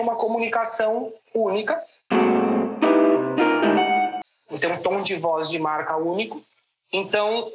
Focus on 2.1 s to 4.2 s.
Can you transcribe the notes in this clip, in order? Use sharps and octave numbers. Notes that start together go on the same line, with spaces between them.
A#2 F#3 G#3 A3 C4 F#4
D#4 E4 G4 B4
C3
D#4 F4 A#4
D3 G#3 A3 D#4 E4 G4
F#5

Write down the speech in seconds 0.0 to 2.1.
uma comunicação única,